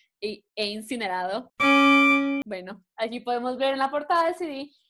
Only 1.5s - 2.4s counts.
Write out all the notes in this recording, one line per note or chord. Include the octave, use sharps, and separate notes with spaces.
C#4 D6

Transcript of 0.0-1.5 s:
e, incinerado?